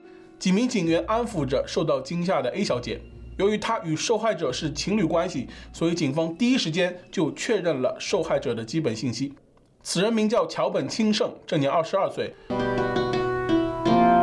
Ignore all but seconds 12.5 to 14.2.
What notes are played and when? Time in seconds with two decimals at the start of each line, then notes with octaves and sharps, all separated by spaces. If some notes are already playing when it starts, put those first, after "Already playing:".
Already playing: B2 G3 B3
12.59 G4
12.78 F#4
12.96 F#4
13.13 F#4
13.49 E4
13.85 C3 F3 A#3 F4